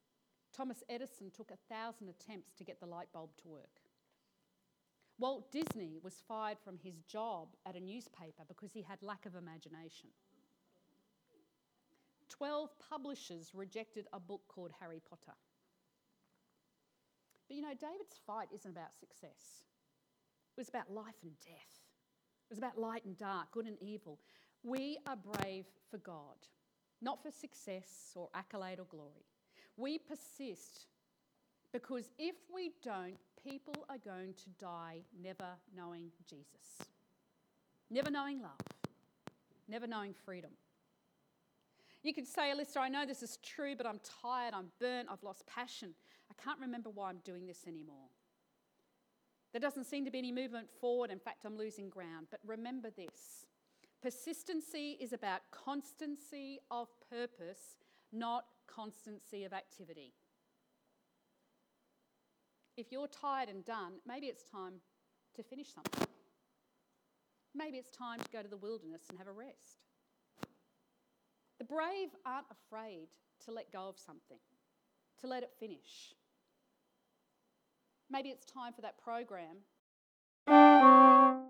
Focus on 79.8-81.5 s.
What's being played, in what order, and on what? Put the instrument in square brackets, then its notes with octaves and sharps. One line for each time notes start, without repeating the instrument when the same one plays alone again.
[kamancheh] D4 G5
[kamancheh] C4 [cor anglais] C#5